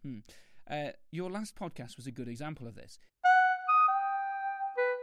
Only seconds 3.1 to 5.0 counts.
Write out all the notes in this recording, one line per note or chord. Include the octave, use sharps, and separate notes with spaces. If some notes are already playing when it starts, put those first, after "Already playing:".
F#5
D#6
G5
B4